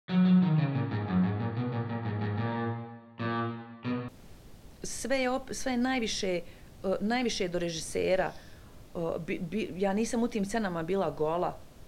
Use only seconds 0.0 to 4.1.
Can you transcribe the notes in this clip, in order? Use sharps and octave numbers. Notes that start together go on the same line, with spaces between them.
F#3
F#3
D#3
C#3
A#2
G#2
F#2
G#2
A#2
B2
A#2
A#2
G#2
G#2
A#2
A#2
B2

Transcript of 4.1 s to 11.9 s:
sve je, sve je najviše, najviše do režisera, bi, bi, ja nisam u tim scenama bila gola,